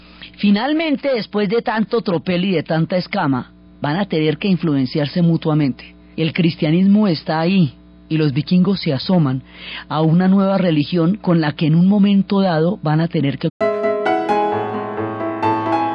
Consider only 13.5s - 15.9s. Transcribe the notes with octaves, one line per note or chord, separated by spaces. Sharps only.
G#3 E5
G#3 E5
E4 F#5
G#3 G#5
A2
G#3
A2
E4
A2 A5
E4
G#5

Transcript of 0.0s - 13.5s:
finalmente, después de tanto tropel y de tanta escama, van a tener que influenciarse mutuamente. El cristianismo está ahí, y los vikingos se asoman a una nueva religión con la que en un momento dado van a tener que